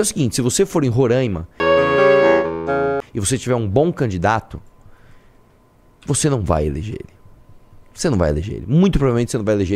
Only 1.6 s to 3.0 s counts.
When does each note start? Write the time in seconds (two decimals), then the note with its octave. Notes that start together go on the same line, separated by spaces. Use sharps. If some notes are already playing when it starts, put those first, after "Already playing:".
Already playing: E2 C#5
1.76 C#3
1.98 G3
2.20 E2
2.43 E2
2.65 C#3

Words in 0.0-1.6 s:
seguinte, se você for em Roraima